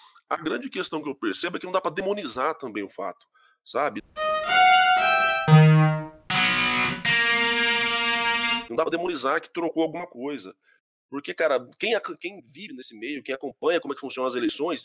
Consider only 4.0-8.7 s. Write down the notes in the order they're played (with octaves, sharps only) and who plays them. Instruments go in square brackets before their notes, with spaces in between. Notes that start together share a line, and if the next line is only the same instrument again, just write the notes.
[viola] D#5
F5 F#5
E5 G5
[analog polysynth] D#3
[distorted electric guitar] F#3 B3
A#3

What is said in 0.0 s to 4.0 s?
A grande questão que eu percebo é que não dá para demonizar também o fato, sabe?